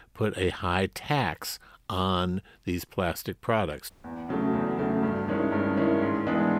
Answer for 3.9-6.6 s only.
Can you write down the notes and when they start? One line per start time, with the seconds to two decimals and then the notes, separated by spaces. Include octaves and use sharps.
4.04 E2
4.29 C#3 F#3 A3
4.53 E2
4.79 C#3 F#3 A3
5.03 G2
5.28 D#3 G#3 C#4 E4
5.52 G2
5.77 D#3 G#3 C#4 E4
6.02 G#2
6.27 E3 G#3 B3 D4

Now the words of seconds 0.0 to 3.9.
put a high tax on these plastic products.